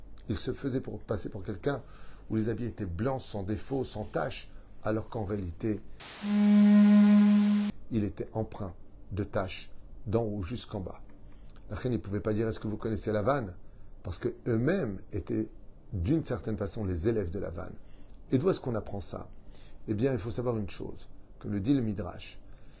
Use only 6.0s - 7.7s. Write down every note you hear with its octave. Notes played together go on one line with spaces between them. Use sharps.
G#3